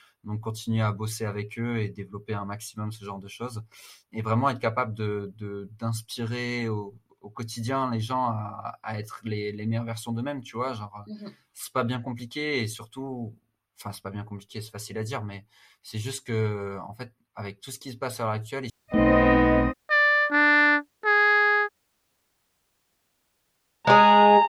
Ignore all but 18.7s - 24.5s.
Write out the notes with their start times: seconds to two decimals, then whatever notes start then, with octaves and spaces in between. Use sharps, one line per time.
18.94 B1 A3 B3 C4 D#4 D#5
19.91 D5
20.31 D4
21.05 G#4
23.87 G#3 G#4 A#5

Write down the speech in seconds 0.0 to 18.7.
donc continuer à bosser avec eux et développer un maximum ce genre de choses. Et vraiment être capable de d'inspirer au, au, quotidien les gens à, à être les, les, meilleures versions d'eux-mêmes, tu vois. Genre, mmh c'est pas bien compliqué et surtout, enfin, c'est pas bien compliqué, c'est facile à dire, mais c'est juste que, en fait, avec tout ce qui se passe à l'heure actuelle, il